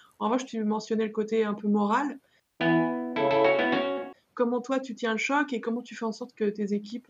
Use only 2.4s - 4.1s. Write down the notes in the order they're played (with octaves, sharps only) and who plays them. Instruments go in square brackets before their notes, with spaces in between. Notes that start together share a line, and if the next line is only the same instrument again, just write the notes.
[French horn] E3 [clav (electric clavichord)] B3 E4
[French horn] C#3 [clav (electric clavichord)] E4 A4
[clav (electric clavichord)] E4 A4
C#4 F#4
B3 E4
C#4 F#4